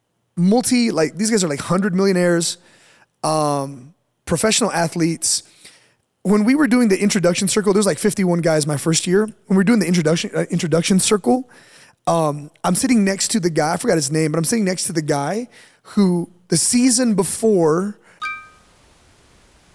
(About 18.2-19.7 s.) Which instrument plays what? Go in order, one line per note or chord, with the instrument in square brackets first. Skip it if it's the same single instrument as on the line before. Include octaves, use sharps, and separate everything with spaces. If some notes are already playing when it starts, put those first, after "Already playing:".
[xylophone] D#6 G6 D7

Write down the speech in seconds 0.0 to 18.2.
multi like these guys are like hundred millionaires, um, professional athletes. When we were doing the introduction circle, there was like 51 guys my first year. When we were doing the introduction uh, introduction circle, um, I'm sitting next to the guy. I forgot his name, but I'm sitting next to the guy who the season before,